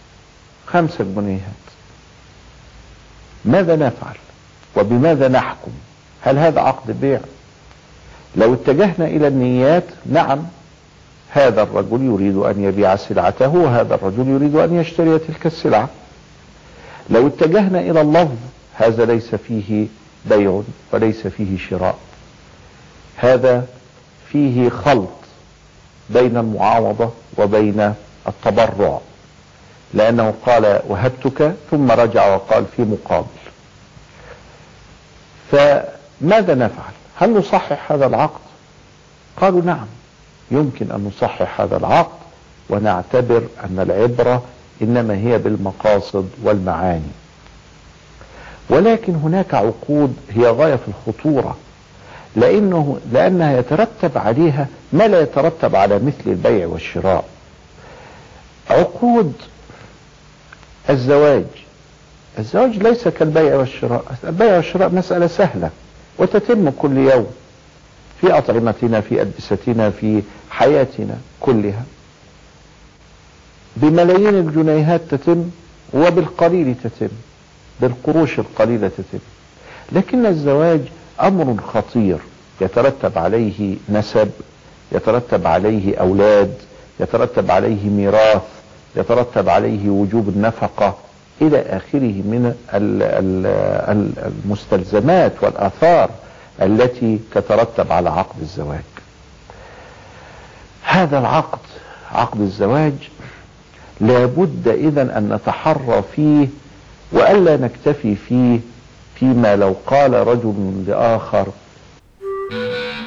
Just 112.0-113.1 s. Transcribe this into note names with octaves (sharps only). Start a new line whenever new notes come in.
G4
A2 B4
A3 D5